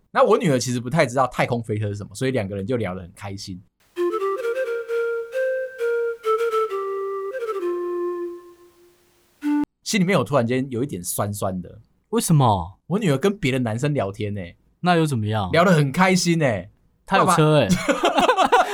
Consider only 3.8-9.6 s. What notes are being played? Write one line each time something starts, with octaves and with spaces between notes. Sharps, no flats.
F4
A4
G4
C5
A#4
C5
A#4
A#4
C5
A#4
A4
A#4
A4
G4
C5
A#4
A4
G4
F4
D4